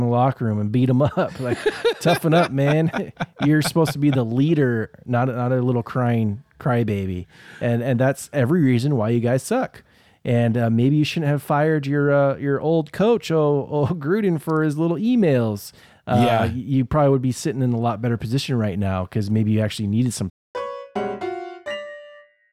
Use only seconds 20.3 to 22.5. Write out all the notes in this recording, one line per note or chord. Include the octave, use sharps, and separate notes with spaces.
B4 C#5 C#6
B1 G3 G#3 C#4 F#5
F4 F#4 F5
D5 A#6 B6 F7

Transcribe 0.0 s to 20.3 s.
in the locker room and beat him up, like toughen up, man. You're supposed to be the leader, not not a little crying crybaby, and and that's every reason why you guys suck. And uh, maybe you shouldn't have fired your uh, your old coach, oh, oh Gruden, for his little emails. Uh, yeah, you probably would be sitting in a lot better position right now because maybe you actually needed some